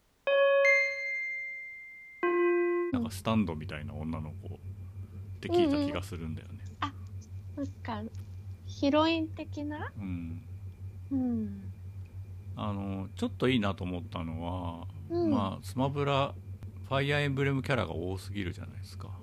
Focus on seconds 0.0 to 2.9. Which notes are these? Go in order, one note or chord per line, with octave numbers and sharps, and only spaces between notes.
C#5
C7
F4